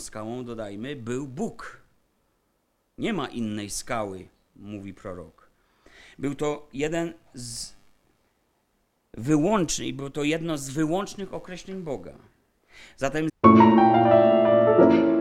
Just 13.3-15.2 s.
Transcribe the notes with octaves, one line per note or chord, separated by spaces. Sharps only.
A#2 A3 C#4 E4 C#6
A#5
G5
F5
D5
E5
D5
A4
F3 A#3 C#4 E4 A#4